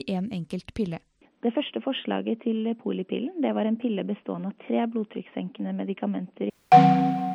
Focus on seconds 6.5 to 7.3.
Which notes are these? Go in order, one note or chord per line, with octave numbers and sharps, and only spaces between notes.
D#3 F#3 C4 F#5